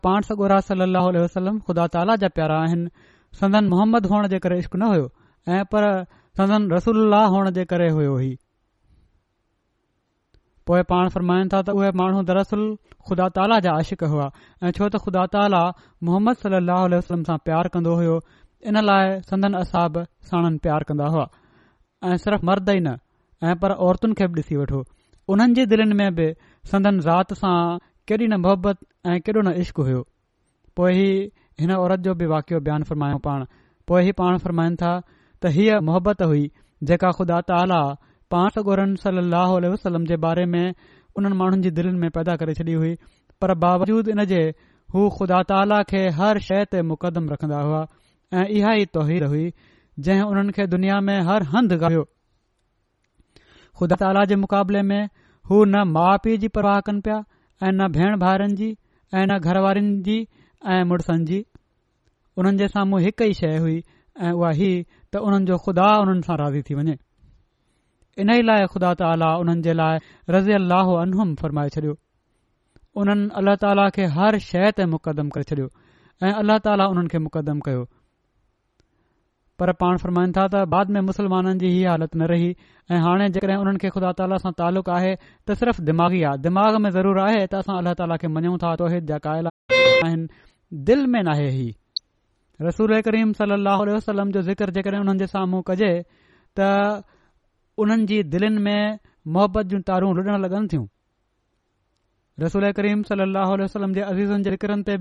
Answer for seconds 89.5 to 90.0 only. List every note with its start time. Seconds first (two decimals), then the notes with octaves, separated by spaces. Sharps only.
89.70 C5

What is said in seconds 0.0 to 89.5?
पाण वसलम ख़ुदा ताला जा प्यारा आहिनि इश्क न हुयो ऐं पर संदन रसूल पोइ पाण फरमाइन था त उहे माण्हू दरसल खुदा ताला जा आशिक़ हुआ ऐं छो त ख़ुदा ताला मोहम्मद वसलम सां प्यार कंदो हो इन लाइ संदन असाब साणनि प्यार कंदा हुआ ऐं सिर्फ़ मर्द ई न ऐं पर औरतुनि खे ॾिसी वठो उन्हनि जी दिलनि में बि संदन ज़ाति सां केॾी न मोहबत ऐं केॾो न इश्क हुयो पोइ ई हिन औरत जो बि वाक़ियो बयानु फ़रमायो पाण पोइ ई पाण फ़र्माइनि था त हीअ मोहबत हुई जेका ख़ुदा ताला पाण गोरन सली वसलम जे बारे में उन्हनि माण्हुनि जी दिलनि में पैदा करे छॾी हुई पर बावजूद इन जे हू ख़ुदा ताला खे हर शइ ते मुक़दम रखन्दा हुआ ऐं इहा ई तर हुई जंहिं उन्हनि खे दुनिया में हर हंधु ॻायो ख़ुदा ताला जे मुक़ाबले में हू न माउ पीउ जी परवाह कनि पिया ऐं न भेण भाउरनि जी ऐं न घर वारनि जी ऐं मुड़ुसनि जी हुननि जे साम्हूं हिकु ई शइ हुई ऐं उहा ही त हुननि जो खुदा उन्हनि सां राज़ी थी वञे इन्हीअ लाइ ख़ुदा ताला उन्हनि जे लाइ रज़ अलोनुम फरमाए छॾियो उन्हनि अला ताली खे हर शइ ते मुक़दम करे छॾियो ऐं अल्ला खे मुक़दम कयो पर पाण फ़रमाइनि था त बाद में मुस्लमाननि जी हीअ हालत न रही ऐं हाणे जेकॾहिं हुननि खे खुदा ताला सां तालुक़ आहे त सिर्फ़ दिमाग़ी आहे दिमाग़ में ज़रूरु आहे त असां अलाह तालि खे मञऊं था तोहिद जा कायल